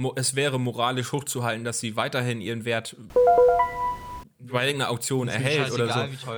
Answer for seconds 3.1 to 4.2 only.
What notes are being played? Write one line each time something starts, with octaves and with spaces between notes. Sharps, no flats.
B4
F5
B4
F5
B5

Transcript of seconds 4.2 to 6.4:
bei irgendeiner Auktion erhält oder so.